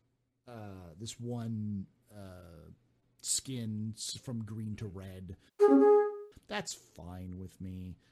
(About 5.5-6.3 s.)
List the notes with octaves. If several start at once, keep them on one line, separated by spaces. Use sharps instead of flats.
G#4
C#4
G#4